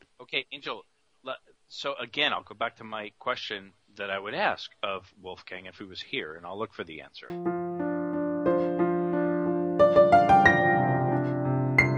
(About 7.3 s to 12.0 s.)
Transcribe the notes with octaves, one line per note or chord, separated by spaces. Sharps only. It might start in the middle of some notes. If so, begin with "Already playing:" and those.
Already playing: F3
F3
D4
D4
F3 C5
F3
D4
F3
D4 D5
D5
D4 F5
G5
F3 A#6
C3
D4
C3
C3 C7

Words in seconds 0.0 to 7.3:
Okay, Angel. So again, I'll go back to my question that I would ask of Wolfgang if he was here, and I'll look for the answer.